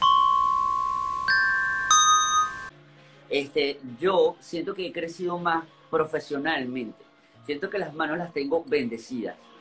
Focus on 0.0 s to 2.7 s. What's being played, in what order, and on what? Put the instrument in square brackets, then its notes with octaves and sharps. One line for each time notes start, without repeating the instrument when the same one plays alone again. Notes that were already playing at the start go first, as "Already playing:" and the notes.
[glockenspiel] C6 C#6
G6 A6
[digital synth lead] D#6